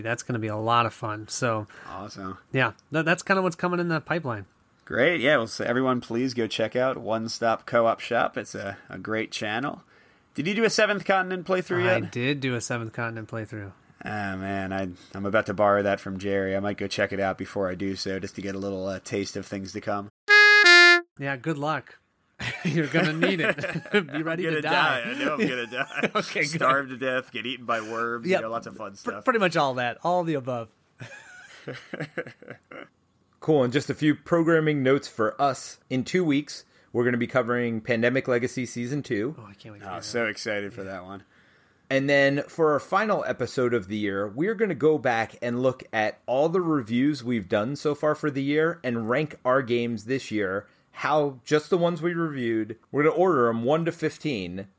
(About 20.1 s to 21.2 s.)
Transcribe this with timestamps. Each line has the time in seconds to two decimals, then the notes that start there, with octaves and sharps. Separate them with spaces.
20.30 G#4
20.64 F4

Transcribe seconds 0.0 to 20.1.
That's going to be a lot of fun. So Awesome. yeah, that, that's kind of what's coming in the pipeline. Great. Yeah. Well, so everyone, please go check out One Stop Co op Shop. It's a, a great channel. Did you do a Seventh Continent playthrough I yet? I did do a Seventh Continent playthrough. Ah man, I, I'm about to borrow that from Jerry. I might go check it out before I do so, just to get a little uh, taste of things to come.